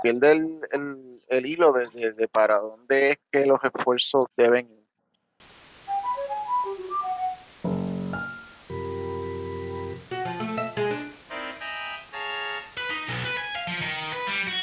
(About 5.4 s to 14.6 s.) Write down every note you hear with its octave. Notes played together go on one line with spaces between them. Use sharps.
G5
B5
C#5
G#5
B5
G4
F#4
D6
F#5
F#5
F#1
F6
F#2 C3 F3 G4 A#4 B5
F#4
F3
A3
E5
G#3
D4
C4 D#4 E4 A#4 C5 D5
D#5 E5 G5 G#5 A#5 B5
G#4 C#5 F5 A5 A#5
B4
D#4
B1
B4
G#5
F5
F3
D#3
B4
G3
F#4